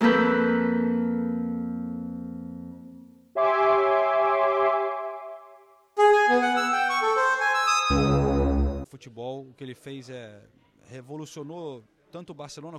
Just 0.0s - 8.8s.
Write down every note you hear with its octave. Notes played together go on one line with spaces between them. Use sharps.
F2 A#3 A4 B4 G6
G4 C#5 E5 G#5 C6 D6
G#4
G#5
B3
F#5
E6
G5
C#6
A4
C5
G#5
E6
D#6
C#2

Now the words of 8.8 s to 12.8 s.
futebol. O que ele fez é revolucionou tanto o Barcelona